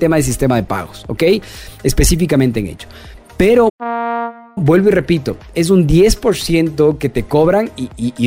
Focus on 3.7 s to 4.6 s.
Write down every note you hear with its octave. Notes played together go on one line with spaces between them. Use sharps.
A#3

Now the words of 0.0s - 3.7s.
tema del sistema de pagos, ¿ok? Específicamente en ello. Pero